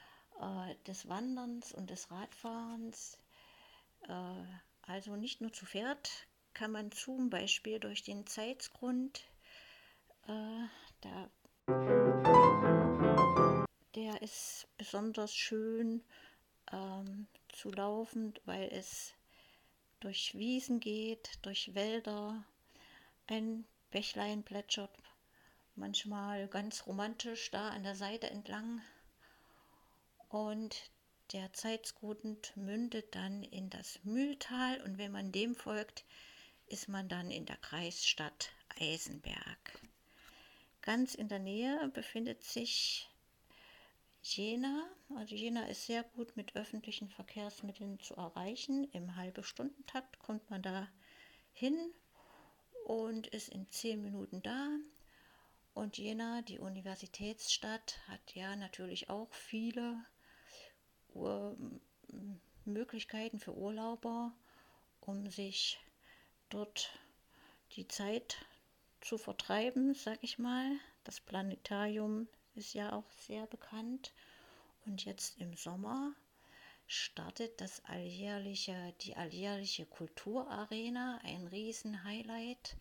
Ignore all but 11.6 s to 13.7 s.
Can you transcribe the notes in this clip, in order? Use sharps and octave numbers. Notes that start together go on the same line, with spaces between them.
C3
G#3 B3
C3
E3 G#3 B3 A5
B5
G#2 C6
E3 A3 C4
E2
D3 F3 A3
F2 C6
C3 E3 G#3 D6